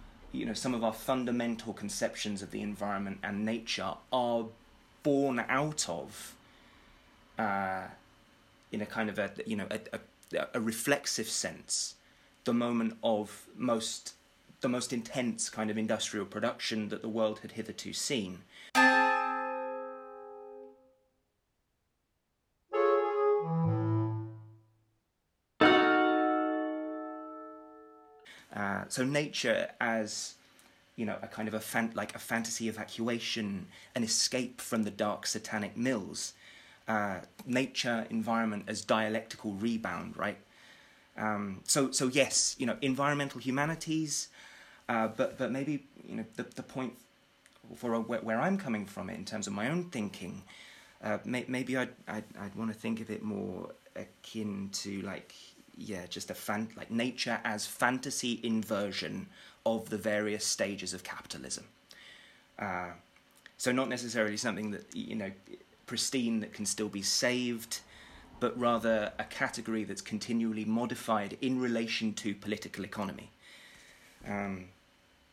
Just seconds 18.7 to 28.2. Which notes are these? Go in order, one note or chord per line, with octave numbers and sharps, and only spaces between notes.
C4 G#4 A5
F4 G#4 A4 C#5
G#4
E3
A2
D#4 F#4 A4 F#5 F6